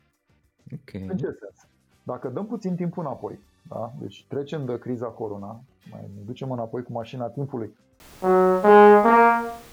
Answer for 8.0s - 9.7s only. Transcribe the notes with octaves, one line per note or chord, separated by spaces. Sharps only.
F#3
G#3
A#3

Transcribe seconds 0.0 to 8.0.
Okay. În ce sens? Dacă dăm puțin timp înapoi, da? deci trecem de criza corona, mai ne ducem înapoi cu mașina timpului